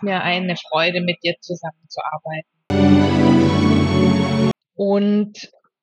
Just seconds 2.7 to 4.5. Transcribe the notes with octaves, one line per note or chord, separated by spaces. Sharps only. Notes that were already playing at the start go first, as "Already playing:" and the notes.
Already playing: F#2 C#3 G3 D4 F#5
C#3 G3 B3 E4 B5
F#2 D3 A3 C#6
C#3 F#3 A3